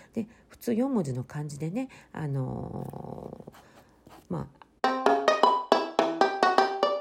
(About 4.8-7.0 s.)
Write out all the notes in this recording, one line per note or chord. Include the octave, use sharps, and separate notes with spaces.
C4
C#3
D#5
B5
E4
E3
G4
F#4
G4
D5